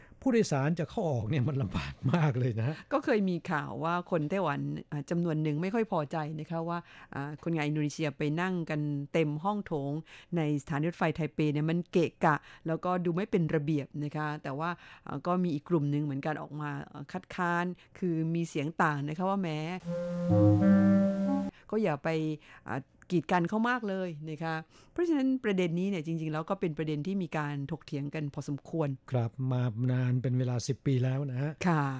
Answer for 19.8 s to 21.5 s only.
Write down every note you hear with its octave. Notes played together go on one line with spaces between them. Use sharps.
F3
G#2
G3
C#4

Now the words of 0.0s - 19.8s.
ผู้โดยสารจะเข้าออกเนี่ยมันลำบากมากเลยนะ ก็เคยมีข่าวว่าคนไต้หวันจำนวนหนึ่งไม่ค่อยพอใจนะคะว่าคนงานอินโดนีเซียไปนั่งกันเต็มห้องโถงในสถานีรถไฟไทเปเนี่ยมันเกะกะแล้วก็ดูไม่เป็นระเบียบนะคะแต่ว่าก็มีอีกกลุ่มหนึ่งเหมือนกันออกมาคัดค้านคือมีเสียงต่างนะคะว่าแม้